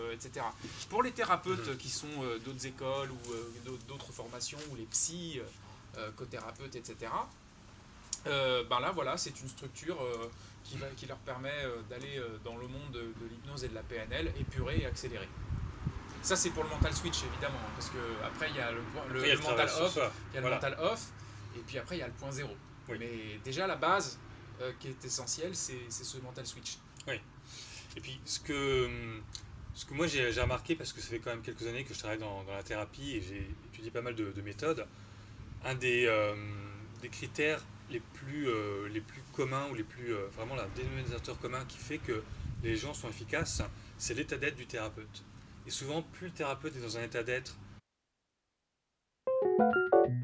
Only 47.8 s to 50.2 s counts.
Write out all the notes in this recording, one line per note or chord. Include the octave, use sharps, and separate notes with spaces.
C5
F#4 G#4
A3 B4 F5 F#5
F#4 F6
F4 G4 A4 C#5 D5 F#5
B2